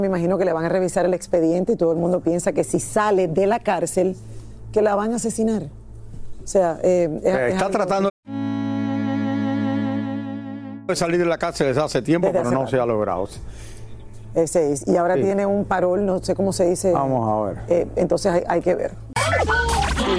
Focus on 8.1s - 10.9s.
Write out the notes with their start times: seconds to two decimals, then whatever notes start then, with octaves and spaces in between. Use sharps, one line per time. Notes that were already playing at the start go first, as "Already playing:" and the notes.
8.30 A2 C#4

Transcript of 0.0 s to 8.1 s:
me imagino que le van a revisar el expediente y todo el mundo piensa que si sale de la cárcel, que la van a asesinar. O sea, eh, es- Eh, es está tratando